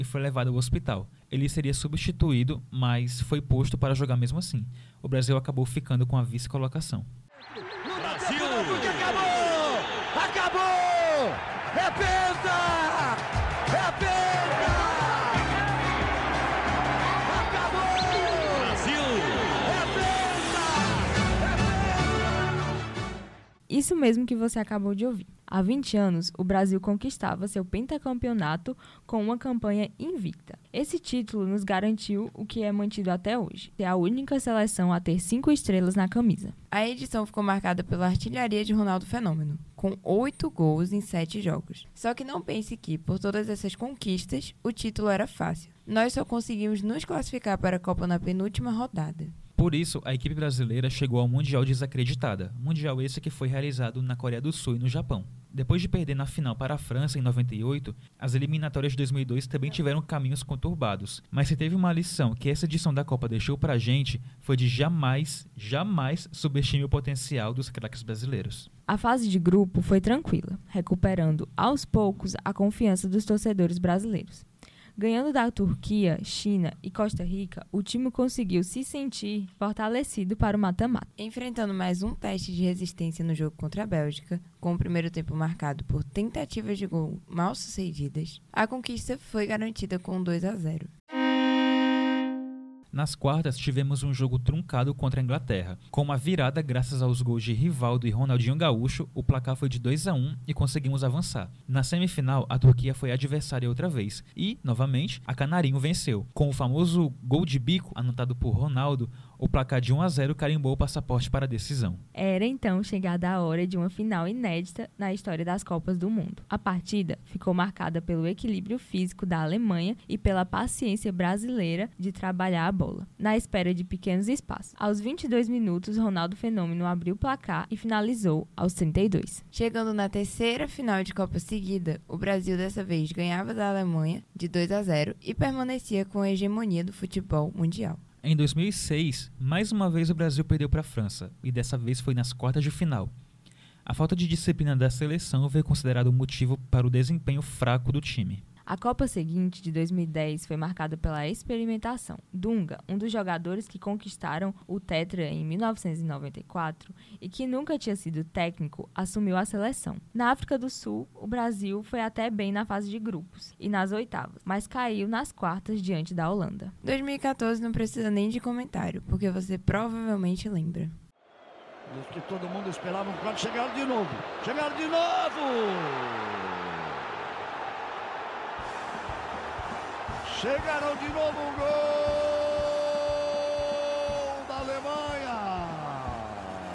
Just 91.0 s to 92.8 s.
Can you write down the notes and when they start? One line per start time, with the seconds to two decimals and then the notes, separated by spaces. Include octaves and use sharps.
91.12 C4 D#4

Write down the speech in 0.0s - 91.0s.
foi levado ao hospital. Ele seria substituído, mas foi posto para jogar mesmo assim. O Brasil acabou ficando com a vice-colocação. Brasil! Acabou! Acabou! Penta! Isso mesmo que você acabou de ouvir. Há 20 anos, o Brasil conquistava seu pentacampeonato com uma campanha invicta. Esse título nos garantiu o que é mantido até hoje: ser a única seleção a ter cinco estrelas na camisa. A edição ficou marcada pela artilharia de Ronaldo Fenômeno, com oito gols em sete jogos. Só que não pense que, por todas essas conquistas, o título era fácil. Nós só conseguimos nos classificar para a Copa na penúltima rodada. Por isso, a equipe brasileira chegou ao Mundial desacreditada, mundial esse que foi realizado na Coreia do Sul e no Japão. Depois de perder na final para a França em 98, as eliminatórias de 2002 também tiveram caminhos conturbados. Mas se teve uma lição que essa edição da Copa deixou pra gente, foi de jamais, jamais subestime o potencial dos craques brasileiros. A fase de grupo foi tranquila, recuperando aos poucos a confiança dos torcedores brasileiros. Ganhando da Turquia, China e Costa Rica, o time conseguiu se sentir fortalecido para o mata-mata. Enfrentando mais um teste de resistência no jogo contra a Bélgica, com o primeiro tempo marcado por tentativas de gol mal sucedidas, a conquista foi garantida com 2 a 0.